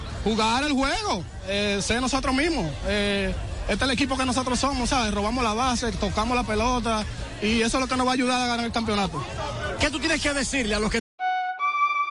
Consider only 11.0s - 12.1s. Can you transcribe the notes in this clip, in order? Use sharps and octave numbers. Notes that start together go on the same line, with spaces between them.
F#5
D6